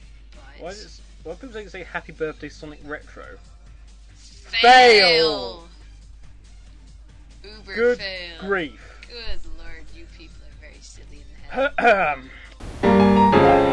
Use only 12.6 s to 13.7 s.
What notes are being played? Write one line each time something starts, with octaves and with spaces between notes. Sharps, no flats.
G2 G3 A#3 A#5
G#5
A#5
F2 C#3 F3 G#3 G#5
F5
G5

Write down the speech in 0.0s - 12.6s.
but why does why do people say, say Happy Birthday Sonic Retro? fail. Uber Good fail. grief! Good lord, you people are very silly in the head.